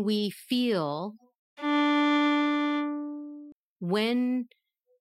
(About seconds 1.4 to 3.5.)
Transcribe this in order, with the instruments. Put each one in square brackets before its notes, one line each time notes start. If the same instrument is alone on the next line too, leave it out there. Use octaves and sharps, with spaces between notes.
[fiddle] D4